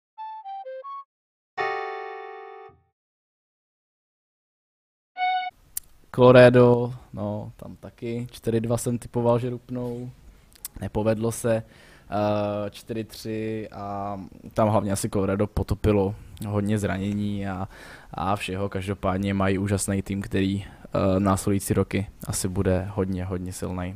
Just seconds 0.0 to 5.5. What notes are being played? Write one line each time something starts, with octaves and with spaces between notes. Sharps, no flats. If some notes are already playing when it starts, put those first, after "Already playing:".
A5
G5
C5
C#6
F#4 G4 A4 D#5 F5
F#5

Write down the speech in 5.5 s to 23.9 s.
Colorado, no tam taky 4-2 jsem typoval, že rupnou, nepovedlo se. Uh, 4-3 a tam hlavně asi Colorado potopilo hodně zranění a, a všeho. Každopádně mají úžasný tým, který následující roky asi bude hodně, hodně silný.